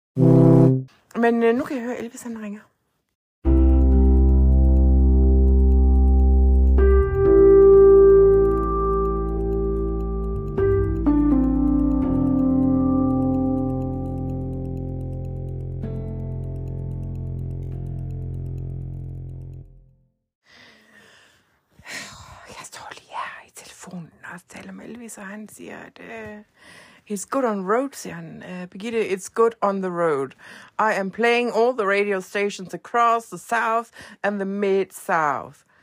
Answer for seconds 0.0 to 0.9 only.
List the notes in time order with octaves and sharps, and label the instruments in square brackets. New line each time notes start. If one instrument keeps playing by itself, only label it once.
[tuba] C3 [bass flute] E3